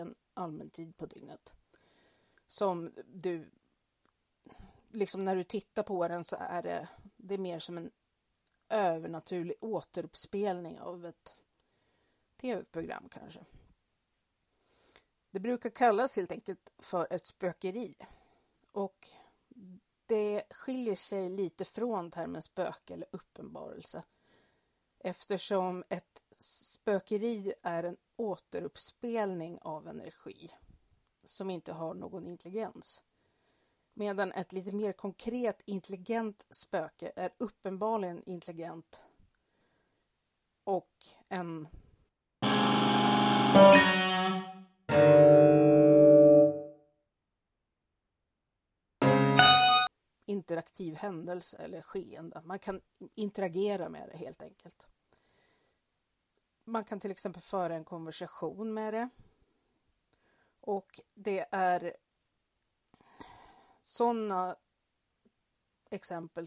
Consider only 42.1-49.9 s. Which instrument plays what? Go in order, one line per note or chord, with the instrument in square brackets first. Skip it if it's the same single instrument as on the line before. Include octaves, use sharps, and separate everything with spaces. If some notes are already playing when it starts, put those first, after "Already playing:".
[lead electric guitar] C3 G#3
[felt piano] G3 [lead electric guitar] C#4
[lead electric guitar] F#3 [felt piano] A#6 D#7
[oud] G2 D3 D#3
[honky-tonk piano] C#3 G#3 C4
[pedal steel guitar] F#5 [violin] D#6 [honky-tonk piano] F#7